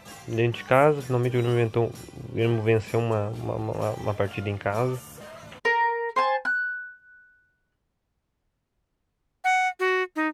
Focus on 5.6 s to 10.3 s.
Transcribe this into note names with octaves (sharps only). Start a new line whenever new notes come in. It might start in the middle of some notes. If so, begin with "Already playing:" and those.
A#4 A#5
C5 G#5 A5
F#6
F#5
F#4
D#4